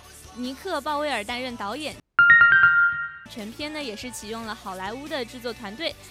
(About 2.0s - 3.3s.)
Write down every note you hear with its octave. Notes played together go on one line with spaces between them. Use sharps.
F6
A#6
F6
G6
F6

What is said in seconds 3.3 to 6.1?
全片呢也是启用了好莱坞的制作团队。